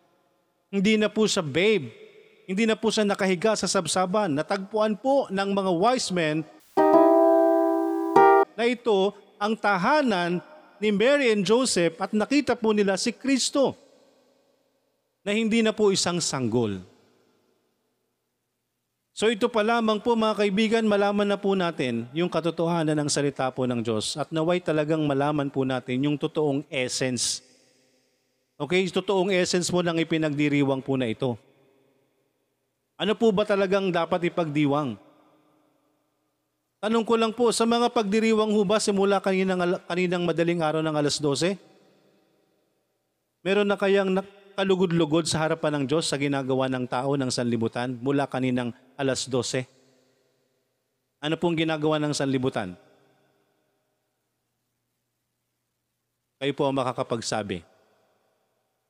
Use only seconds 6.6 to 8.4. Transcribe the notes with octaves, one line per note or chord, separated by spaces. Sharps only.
D#4 G4
E4
G4 A#4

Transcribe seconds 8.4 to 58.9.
na ito ang tahanan ni Mary and Joseph at nakita po nila si Kristo na hindi na po isang sanggol. So ito pa lamang po mga kaibigan, malaman na po natin yung katotohanan ng salita po ng Diyos at naway talagang malaman po natin yung totoong essence. Okay, totoong essence mo ng ipinagdiriwang po na ito. Ano po ba talagang dapat ipagdiwang? Tanong ko lang po, sa mga pagdiriwang huba simula kaninang, kaninang madaling araw ng alas 12? Meron na kayang kalugod-lugod sa harapan ng Diyos sa ginagawa ng tao ng sanlibutan mula kaninang alas 12? Ano pong ginagawa ng sanlibutan? Kayo po ang makakapagsabi.